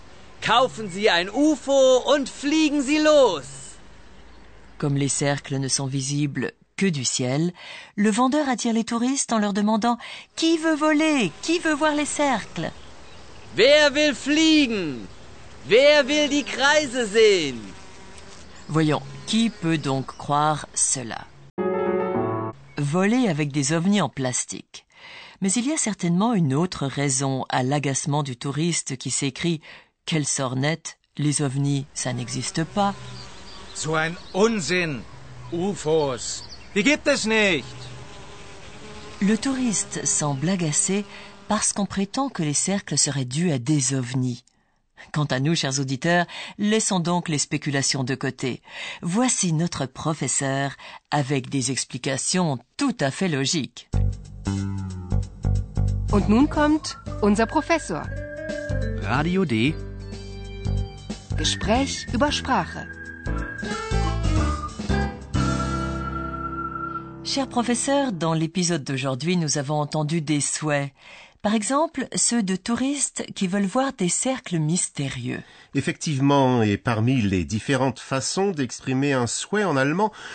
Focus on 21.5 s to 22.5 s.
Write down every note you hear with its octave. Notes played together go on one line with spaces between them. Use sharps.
F#3 G#4
A4
G#4
F#3
A4
A2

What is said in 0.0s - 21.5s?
Kaufen Sie ein UFO und fliegen Sie los. Comme les cercles ne sont visibles que du ciel, le vendeur attire les touristes en leur demandant Qui veut voler? Qui veut voir les cercles? Wer will fliegen? Wer will die Kreise sehen? Voyons, qui peut donc croire cela?